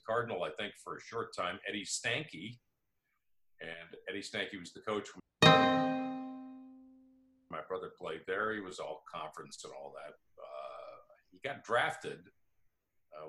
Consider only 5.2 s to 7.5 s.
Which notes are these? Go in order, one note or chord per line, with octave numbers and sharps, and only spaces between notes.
C4 D#5